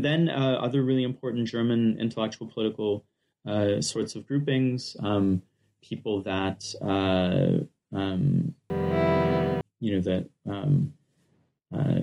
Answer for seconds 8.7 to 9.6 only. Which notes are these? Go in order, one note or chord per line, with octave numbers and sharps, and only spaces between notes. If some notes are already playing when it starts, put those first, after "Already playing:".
Already playing: F2 C3 D#3 G3 B3
E4